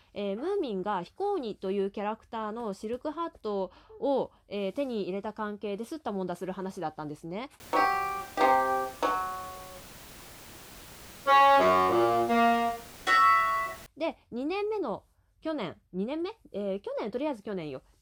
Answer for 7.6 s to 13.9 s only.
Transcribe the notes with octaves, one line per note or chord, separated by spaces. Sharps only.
F#3 G4
C3 G4
F#3
C#4
F#2
A#2
A#3
F#4 C#5 E5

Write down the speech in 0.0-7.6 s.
えームーミンが非公認というキャラクターのシルクハットを、えー手に入れた関係ですったもんだする話だったんですね。